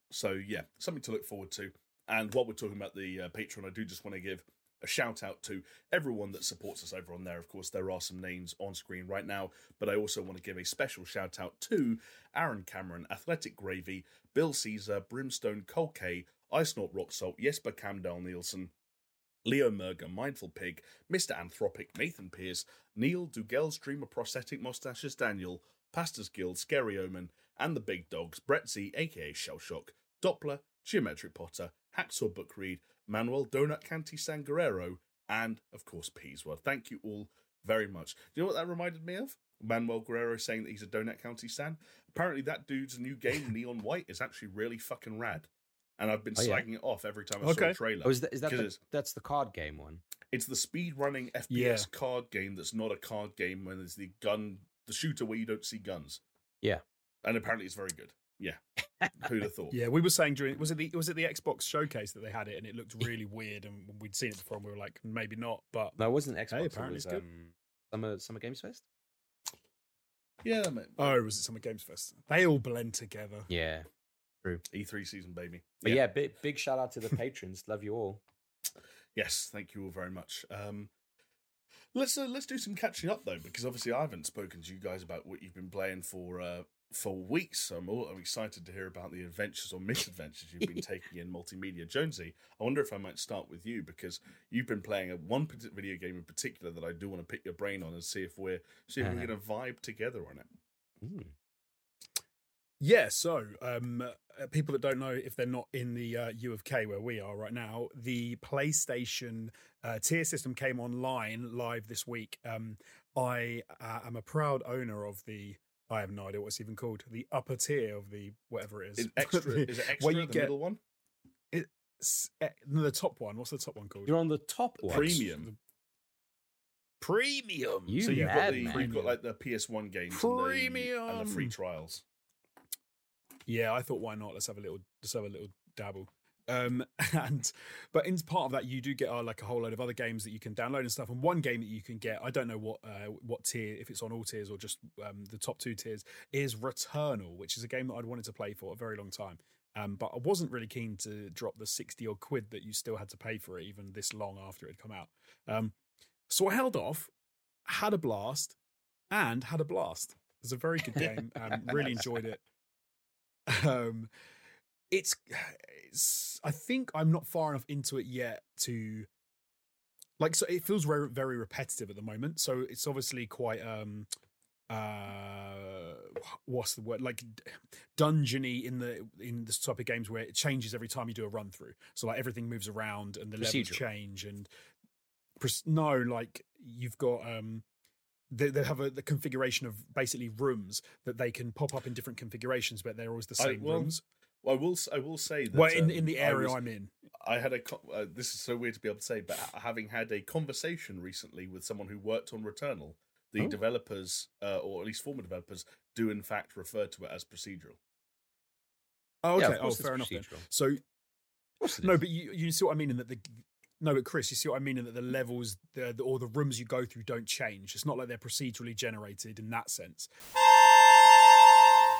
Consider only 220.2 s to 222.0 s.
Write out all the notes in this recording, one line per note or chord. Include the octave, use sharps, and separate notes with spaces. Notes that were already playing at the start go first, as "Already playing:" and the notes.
C5 A5 A#5